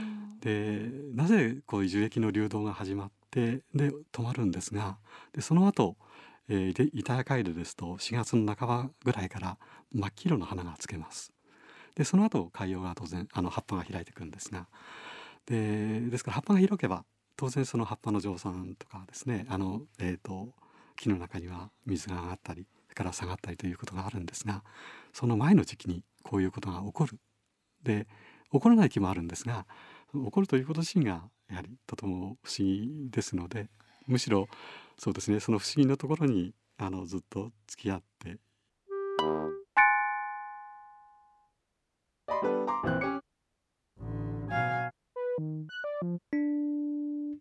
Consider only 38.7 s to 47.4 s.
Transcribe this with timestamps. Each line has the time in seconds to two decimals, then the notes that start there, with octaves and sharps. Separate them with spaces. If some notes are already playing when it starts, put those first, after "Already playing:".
38.89 G4
39.19 D#2 B5
39.77 G#5 C6 F#6 A6 C#7 D7
42.28 D5 D#5 B5 C6
42.42 G3 B3 D4 A4 B4
42.67 A#5 C6 D6
42.83 A#1 E3 C4 F#6
43.01 C#4 G4 C#5 D6 C#7
43.98 A1 D3
44.50 B2 F#3 F5 G#5
45.16 B4
45.38 D#3
45.69 F#6
45.84 D5
46.02 F3
46.33 D4